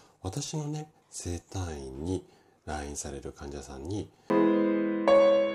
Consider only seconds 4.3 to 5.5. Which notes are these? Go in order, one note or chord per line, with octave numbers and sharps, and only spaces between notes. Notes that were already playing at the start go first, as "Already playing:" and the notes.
Already playing: E3 G#3 B3 C5
C#5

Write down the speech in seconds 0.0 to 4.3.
私のね生体院に来院される患者さんに